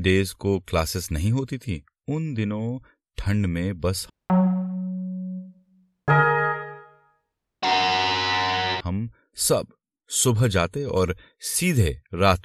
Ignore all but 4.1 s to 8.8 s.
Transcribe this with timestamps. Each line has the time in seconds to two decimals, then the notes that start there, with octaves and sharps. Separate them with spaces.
4.30 F#3
6.08 D3 G#4 A#4 D#5
7.63 F#4 A#4